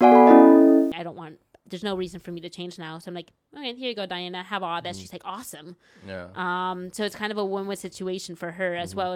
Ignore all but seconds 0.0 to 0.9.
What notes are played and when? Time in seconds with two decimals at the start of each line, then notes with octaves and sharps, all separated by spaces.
0.01 B3 F#4 D5 F#5 G#5
0.12 A4 B5
0.27 C#4 E4 A4 D#5